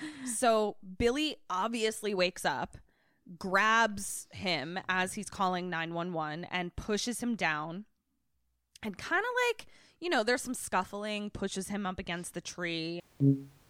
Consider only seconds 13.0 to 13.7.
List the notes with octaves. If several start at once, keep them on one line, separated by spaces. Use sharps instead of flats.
C#3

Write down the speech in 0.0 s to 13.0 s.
so Billy obviously wakes up, grabs him as he's calling 911 and pushes him down. And kind of like, you know, there's some scuffling, pushes him up against the tree,